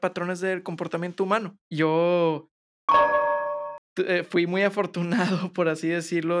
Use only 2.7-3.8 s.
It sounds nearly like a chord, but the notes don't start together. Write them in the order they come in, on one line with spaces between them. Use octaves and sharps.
C#6 A#5 D5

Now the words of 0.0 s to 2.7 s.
patrones del comportamiento humano. Yo